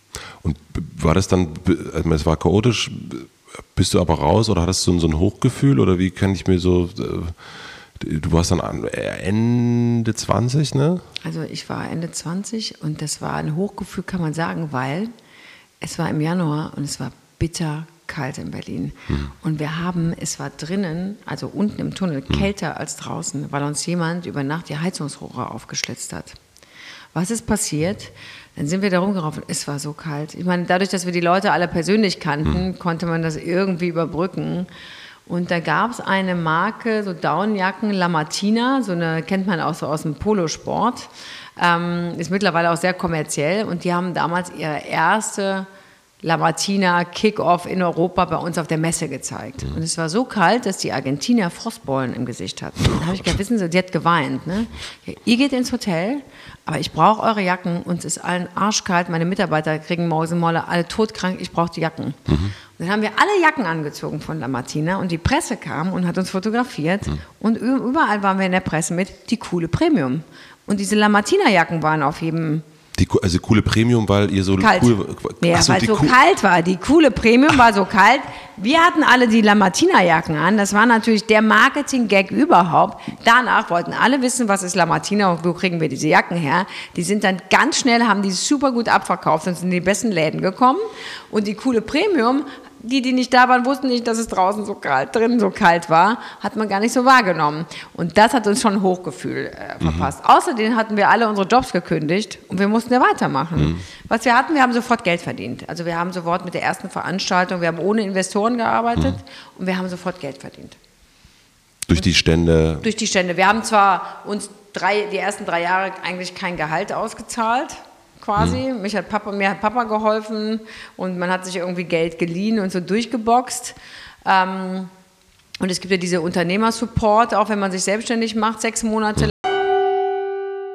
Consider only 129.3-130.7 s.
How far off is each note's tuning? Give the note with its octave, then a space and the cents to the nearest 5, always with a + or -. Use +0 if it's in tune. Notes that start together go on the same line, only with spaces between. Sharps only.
G4 +0 F#5 +0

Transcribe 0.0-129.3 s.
Und war das dann, also es war chaotisch, bist du aber raus oder hattest du so ein Hochgefühl oder wie kann ich mir so, äh, du warst dann Ende 20, ne? Also ich war Ende 20 und das war ein Hochgefühl, kann man sagen, weil es war im Januar und es war bitter kalt in Berlin. Hm. Und wir haben, es war drinnen, also unten im Tunnel, hm. kälter als draußen, weil uns jemand über Nacht die Heizungsrohre aufgeschlitzt hat. Was ist passiert? Dann sind wir da rumgelaufen. Es war so kalt. Ich meine, dadurch, dass wir die Leute alle persönlich kannten, hm. konnte man das irgendwie überbrücken. Und da gab es eine Marke, so Downjacken, Lamartina, so eine kennt man auch so aus dem Polosport. Ähm, ist mittlerweile auch sehr kommerziell und die haben damals ihre erste La Martina Kickoff in Europa bei uns auf der Messe gezeigt. Und es war so kalt, dass die Argentinier Frostbeulen im Gesicht hatten. Dann habe ich gedacht, wissen Sie, die hat geweint. Ne? Ihr geht ins Hotel, aber ich brauche eure Jacken. Uns ist allen arschkalt. Meine Mitarbeiter kriegen Mausemolle, alle todkrank. Ich brauche die Jacken. Mhm. Dann haben wir alle Jacken angezogen von La Martina und die Presse kam und hat uns fotografiert. Mhm. Und überall waren wir in der Presse mit die coole Premium. Und diese La Martina Jacken waren auf jedem die, also coole Premium, weil ihr so kalt. cool. Ja, so, weil es so kalt war. Die coole Premium war so kalt. Wir hatten alle die Lamartina-Jacken an. Das war natürlich der Marketing-Gag überhaupt. Danach wollten alle wissen, was ist Lamartina und wo kriegen wir diese Jacken her. Die sind dann ganz schnell, haben die super gut abverkauft und sind in die besten Läden gekommen. Und die coole Premium die, die nicht da waren, wussten nicht, dass es draußen so kalt, drin so kalt war, hat man gar nicht so wahrgenommen. Und das hat uns schon ein Hochgefühl äh, mhm. verpasst. Mhm. Außerdem hatten wir alle unsere Jobs gekündigt und wir mussten ja weitermachen. Mhm. Was wir hatten, wir haben sofort Geld verdient. Also wir haben sofort mit der ersten Veranstaltung, wir haben ohne Investoren gearbeitet mhm. und wir haben sofort Geld verdient. Durch die Stände? Durch die Stände. Wir haben zwar uns drei, die ersten drei Jahre eigentlich kein Gehalt ausgezahlt, quasi. Mhm. Mich hat Papa, mir hat Papa geholfen und man hat sich irgendwie Geld geliehen und so durchgeboxt. Ähm, und es gibt ja diese Unternehmersupport, auch wenn man sich selbstständig macht, sechs Monate mhm.